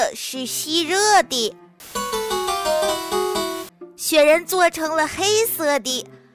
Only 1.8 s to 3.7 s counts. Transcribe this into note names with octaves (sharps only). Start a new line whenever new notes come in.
B4 C#5
A4 B4
F#4 G#4
F4 G4
D#4 F4
G4
E4 F#4
F#4 G#4
E4 F#4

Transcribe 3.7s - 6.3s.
雪人做成了黑色的，